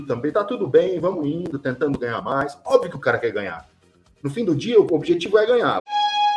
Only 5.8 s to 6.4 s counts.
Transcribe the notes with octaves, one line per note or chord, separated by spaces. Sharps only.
G#5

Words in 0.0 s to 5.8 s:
também, tá tudo bem, vamos indo, tentando ganhar mais. Óbvio que o cara quer ganhar. No fim do dia, o objetivo é ganhar.